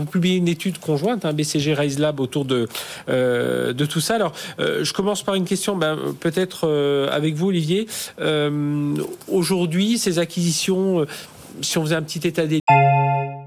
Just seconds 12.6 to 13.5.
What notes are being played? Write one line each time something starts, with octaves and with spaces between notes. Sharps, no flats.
C#3 F5 A5 D#7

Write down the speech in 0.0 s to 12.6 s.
publiez une étude conjointe, un hein, BCG Rise Lab autour de euh, de tout ça. Alors, euh, je commence par une question, ben, peut-être euh, avec vous, Olivier. aujourd'hui, ces acquisitions si on faisait un petit état des